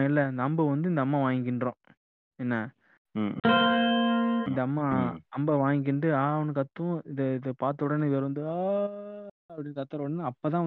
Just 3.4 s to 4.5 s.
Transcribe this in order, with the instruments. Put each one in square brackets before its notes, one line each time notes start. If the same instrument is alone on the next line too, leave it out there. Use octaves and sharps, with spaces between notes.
[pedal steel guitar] A#3 C5